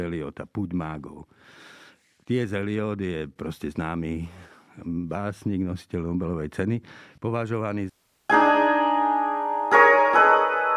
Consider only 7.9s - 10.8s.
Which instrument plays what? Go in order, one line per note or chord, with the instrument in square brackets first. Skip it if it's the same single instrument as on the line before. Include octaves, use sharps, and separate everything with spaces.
[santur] D4 D#4 G#4 G#5
G#4 A#4 C#5 G#5
G#4 A4 B4 D#5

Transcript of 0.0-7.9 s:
Eliota, Púď mágov. T.S. Eliot je proste známy básnik, nositeľ Nobelovej ceny, považovaný